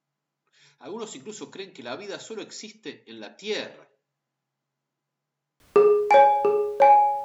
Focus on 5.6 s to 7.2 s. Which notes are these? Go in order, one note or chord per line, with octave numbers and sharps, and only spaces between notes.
G#4
C#5 G#5
G#4
C#5 G#5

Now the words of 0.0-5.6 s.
Algunos incluso creen que la vida solo existe en la Tierra